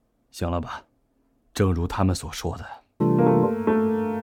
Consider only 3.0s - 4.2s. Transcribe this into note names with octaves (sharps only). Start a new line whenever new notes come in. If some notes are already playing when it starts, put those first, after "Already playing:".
Already playing: C3 E3 G3 A3 D4 F4
A#3
A3
A3